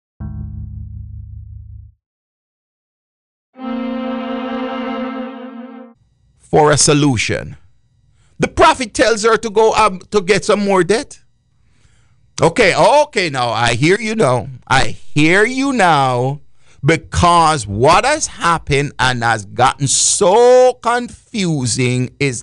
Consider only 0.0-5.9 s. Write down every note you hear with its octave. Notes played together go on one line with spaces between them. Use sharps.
G#1 D2 G#2
A#3 C4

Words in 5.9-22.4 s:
for a solution. The prophet tells her to go um, to get some more debt. Okay, okay, now I hear you now. I hear you now because what has happened and has gotten so confusing is